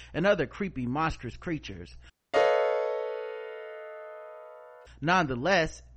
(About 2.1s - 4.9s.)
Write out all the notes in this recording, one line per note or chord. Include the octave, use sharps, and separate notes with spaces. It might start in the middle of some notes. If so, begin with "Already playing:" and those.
A4 B4 C#5 D#5 F5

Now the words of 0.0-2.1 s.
and other creepy, monstrous creatures.